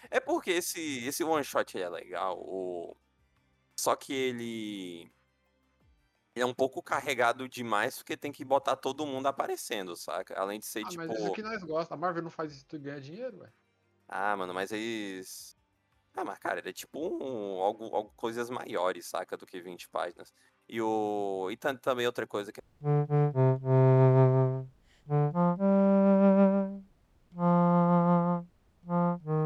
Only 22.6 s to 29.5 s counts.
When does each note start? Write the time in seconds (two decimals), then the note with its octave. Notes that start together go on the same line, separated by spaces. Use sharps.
22.83 D3
23.08 D3
23.34 C3
23.59 C3
25.09 D3
25.34 F3
25.59 G3
27.34 F3
28.86 F3
29.23 D#3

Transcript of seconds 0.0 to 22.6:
É porque esse, esse one shot é legal, o... só que ele. Ele é um pouco carregado demais porque tem que botar todo mundo aparecendo, saca? Além de ser Ah, tipo. mas isso que nós gostamos. A Marvel não faz isso e ganha dinheiro, ué. Ah, mano, mas eles. Ah, mas cara, ele é tipo um, algo, algo, coisas maiores, saca? Do que 20 páginas. E o. E tam- também outra coisa que